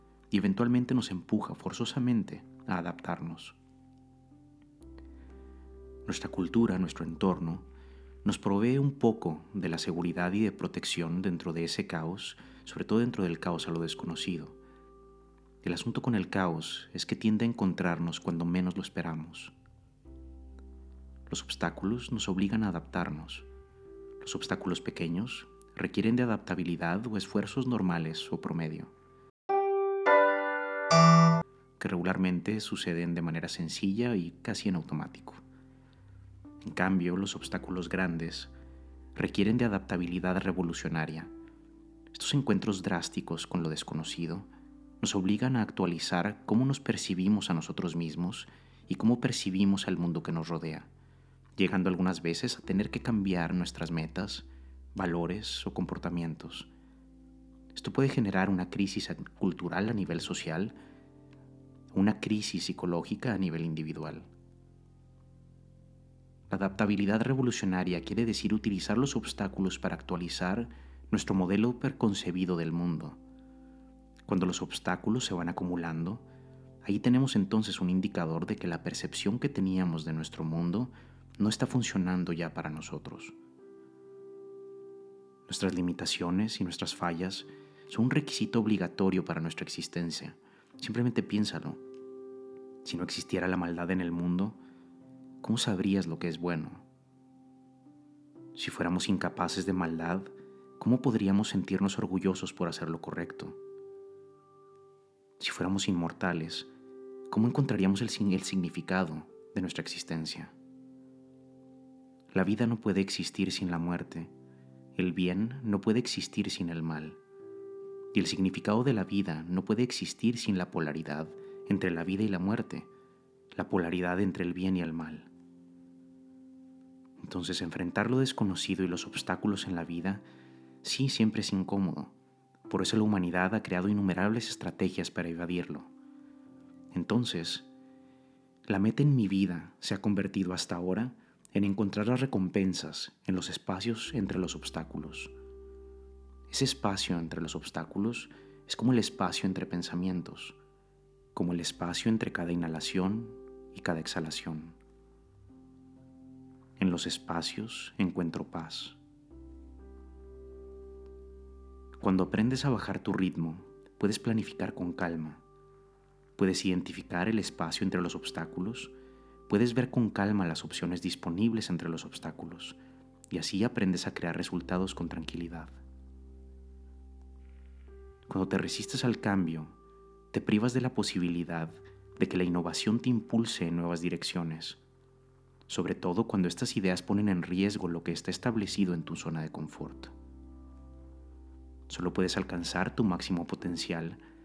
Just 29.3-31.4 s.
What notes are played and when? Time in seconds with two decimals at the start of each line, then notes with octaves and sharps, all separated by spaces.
29.49 G4
30.06 D4 B4 F5
30.91 E3 D6